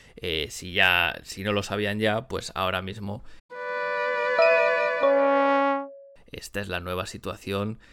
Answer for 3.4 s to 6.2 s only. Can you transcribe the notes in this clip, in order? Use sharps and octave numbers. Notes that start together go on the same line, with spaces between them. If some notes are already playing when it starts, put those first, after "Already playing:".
B4 D5
E5 D#7
C#4 C#5